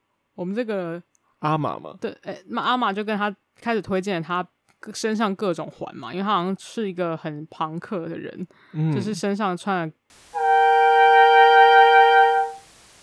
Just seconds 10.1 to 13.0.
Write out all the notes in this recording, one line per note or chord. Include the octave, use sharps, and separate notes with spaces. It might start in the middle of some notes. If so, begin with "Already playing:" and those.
A#4 G5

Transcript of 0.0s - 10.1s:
我们这个阿玛嘛，对，哎、欸，那阿玛就跟他开始推荐他身上各种环嘛，因为他好像是一个很庞克的人，嗯、就是身上穿的